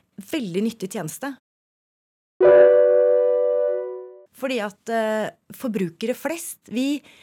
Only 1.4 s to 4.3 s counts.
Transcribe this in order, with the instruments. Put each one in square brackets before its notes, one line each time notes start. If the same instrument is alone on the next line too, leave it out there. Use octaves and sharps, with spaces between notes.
[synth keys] F#4 B4 D5